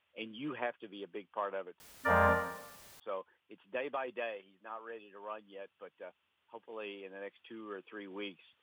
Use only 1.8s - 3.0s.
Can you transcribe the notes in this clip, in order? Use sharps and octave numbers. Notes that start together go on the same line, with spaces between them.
F2 F3 G#3 A#4 D5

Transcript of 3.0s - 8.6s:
So it's day by day. He's not ready to run yet, but uh, hopefully in the next two or three weeks,